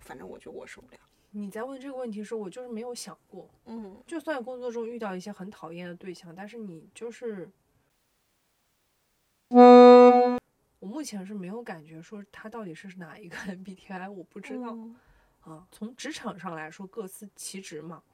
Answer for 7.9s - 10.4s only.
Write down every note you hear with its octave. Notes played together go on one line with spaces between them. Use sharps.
B3